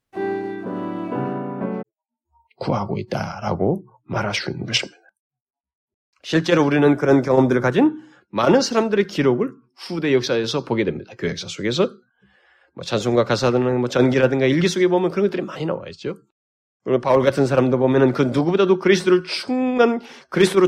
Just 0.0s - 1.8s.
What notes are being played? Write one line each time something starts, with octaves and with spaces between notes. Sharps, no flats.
A2 G3 D4 G4
A2 F#3 B3 D4 E4
C#3 G3 B3
F#3 A3 C#4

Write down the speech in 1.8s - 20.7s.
구하고 있다라고 말할 수 있는 것입니다. 실제로 우리는 그런 경험들을 가진 많은 사람들의 기록을 후대 역사에서 보게 됩니다. 교회 역사 속에서 뭐 찬송가 가사든 뭐 전기라든가 일기 속에 보면 그런 것들이 많이 나와 있죠. 그리고 바울 같은 사람도 보면은 그 누구보다도 그리스도를 충만 그리스도로